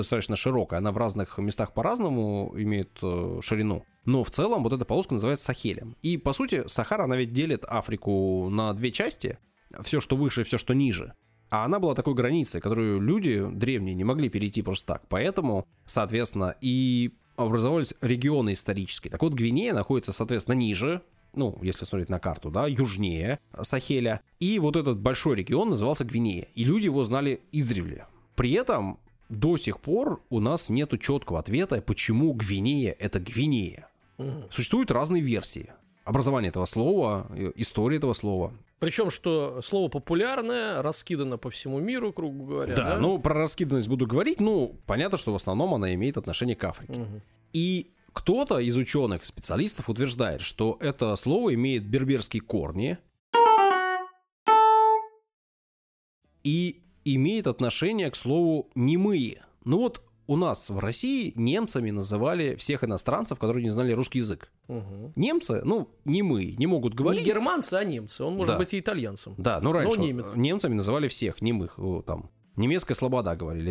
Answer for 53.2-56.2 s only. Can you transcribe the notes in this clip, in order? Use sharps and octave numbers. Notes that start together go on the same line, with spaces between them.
A#4
A4
G4
F#4
A4